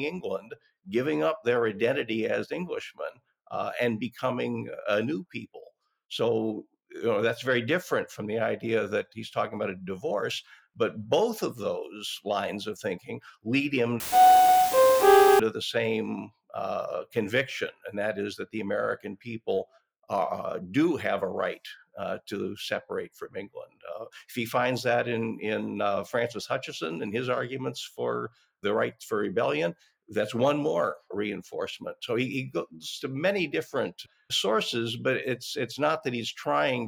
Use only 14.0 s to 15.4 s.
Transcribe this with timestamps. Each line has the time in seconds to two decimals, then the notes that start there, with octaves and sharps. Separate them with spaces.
14.14 F#5
14.73 C5
15.02 G4 G#4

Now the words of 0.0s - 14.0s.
England, giving up their identity as Englishmen uh, and becoming a new people. So you know that's very different from the idea that he's talking about a divorce but both of those lines of thinking lead him